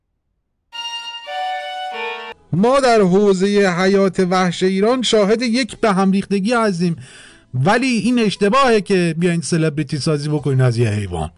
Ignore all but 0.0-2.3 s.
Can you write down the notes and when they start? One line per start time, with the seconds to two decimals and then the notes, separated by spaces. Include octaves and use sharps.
0.73 A#5 F6
1.25 D5 F#5
1.58 F#5
1.92 A3 A#4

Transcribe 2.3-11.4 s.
ما در حوزه حیات وحش ایران شاهد یک به هم ریختگی هستیم. ولی این اشتباهه که بیاین سلبریتی سازی بکنین از یه حیوان.